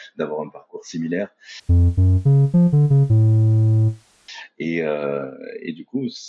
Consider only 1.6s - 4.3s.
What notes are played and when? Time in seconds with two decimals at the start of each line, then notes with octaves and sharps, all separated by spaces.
1.69 F2
1.97 F#2
2.25 C#3
2.54 F3
2.72 D3
2.90 C#3
3.10 A2